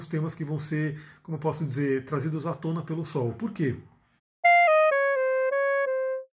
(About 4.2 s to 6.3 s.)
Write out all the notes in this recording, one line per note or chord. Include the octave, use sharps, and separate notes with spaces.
F5
D#5
C#5
C5
C#5
C5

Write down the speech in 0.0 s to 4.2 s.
temas que vão ser, como eu posso dizer, trazidos à tona pelo Sol. Por quê?